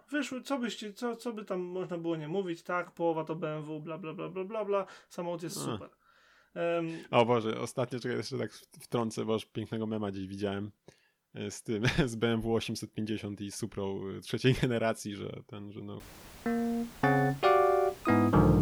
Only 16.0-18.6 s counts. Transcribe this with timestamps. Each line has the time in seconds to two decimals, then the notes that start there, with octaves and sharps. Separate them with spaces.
16.46 A#3
17.03 C#3 C4 C#4 F#5 A6
17.43 F#4 G4 D5 F5 F#5 D6
18.05 G#2 B3 E4 D#6
18.33 B1 G#2 D3 D#3 F3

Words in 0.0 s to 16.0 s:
Wyszło, co byście, co, co by tam można było nie mówić, tak, połowa to BMW, bla bla bla bla bla bla, samochód jest super. Um, o Boże, ostatnio, czekaj, jeszcze tak wtrącę, bo już pięknego mema gdzieś widziałem e, z tym, z BMW 850 i Supro e, trzeciej generacji, że ten, że no